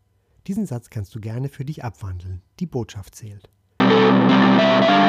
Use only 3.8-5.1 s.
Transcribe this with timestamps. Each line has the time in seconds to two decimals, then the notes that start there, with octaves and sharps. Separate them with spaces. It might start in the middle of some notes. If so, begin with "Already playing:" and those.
Already playing: B2 G3 C4
3.90 A4
4.29 B2 G3 C4
4.59 E5
4.82 E5
4.87 D3 G3 D4 F5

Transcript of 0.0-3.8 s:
Diesen Satz kannst du gerne für dich abwandeln, die Botschaft zählt.